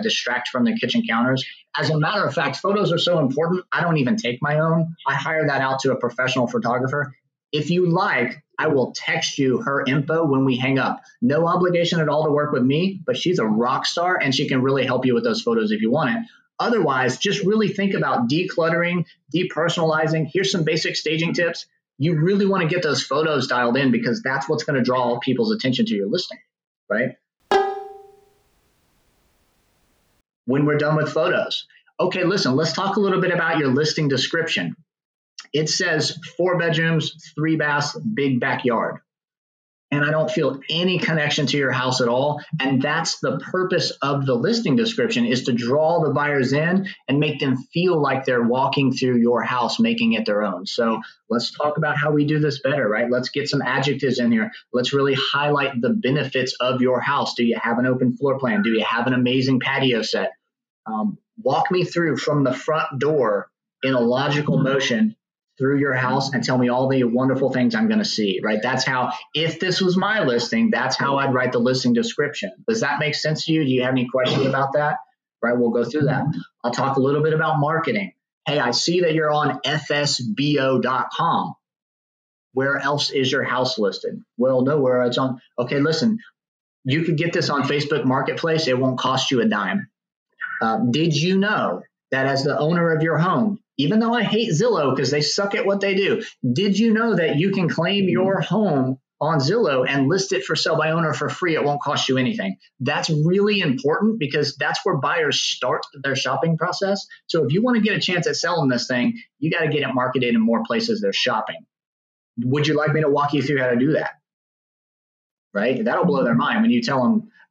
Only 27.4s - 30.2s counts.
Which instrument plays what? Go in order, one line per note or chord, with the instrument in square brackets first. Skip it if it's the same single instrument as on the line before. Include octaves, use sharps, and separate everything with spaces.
[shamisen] G4 G#4